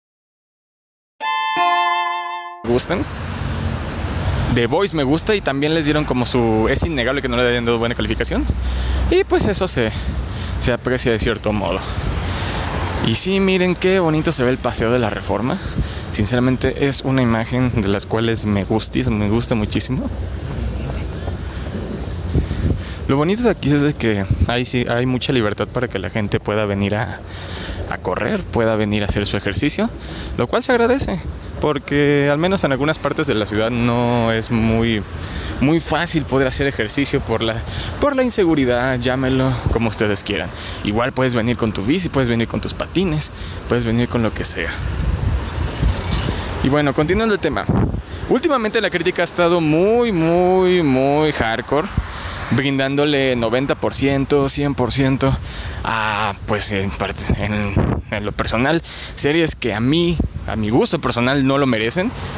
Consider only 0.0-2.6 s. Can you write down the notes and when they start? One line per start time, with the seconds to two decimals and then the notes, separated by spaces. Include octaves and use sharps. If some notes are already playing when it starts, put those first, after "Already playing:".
1.21 A5 C6
1.56 F4